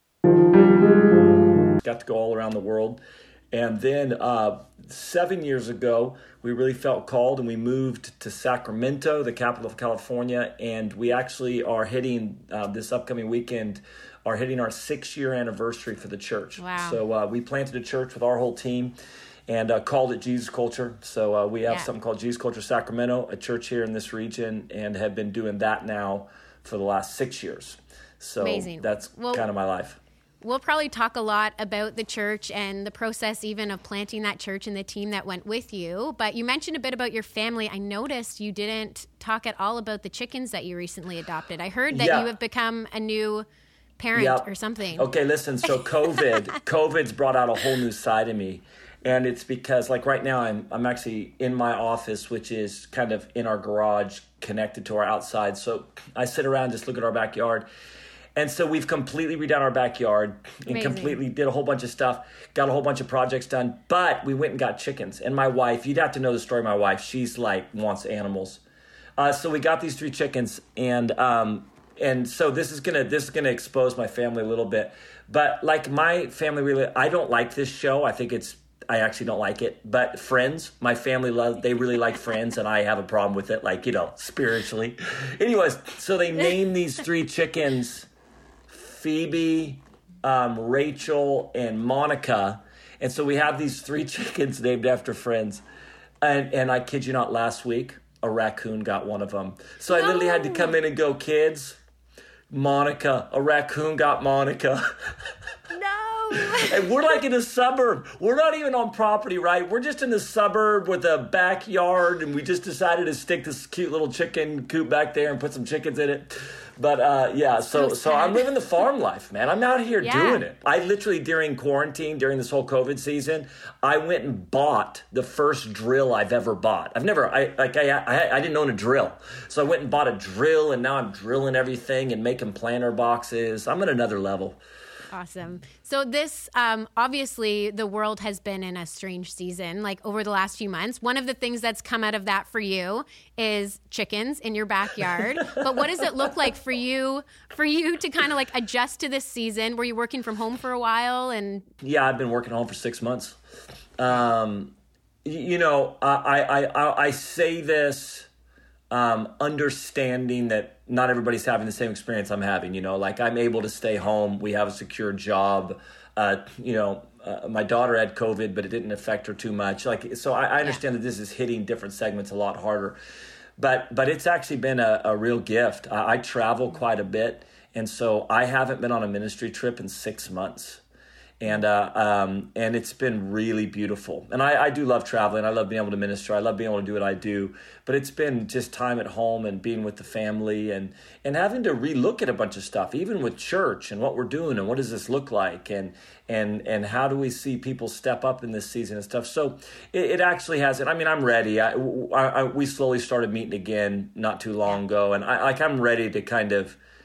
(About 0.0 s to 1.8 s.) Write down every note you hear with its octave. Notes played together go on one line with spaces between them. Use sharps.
D#3 F3
G3
D#3
G#3
G2 F3
D#3